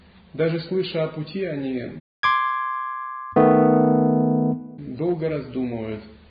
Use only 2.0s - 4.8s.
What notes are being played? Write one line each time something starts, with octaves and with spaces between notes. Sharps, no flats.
C6 D6 G#6
D#3 A3 B3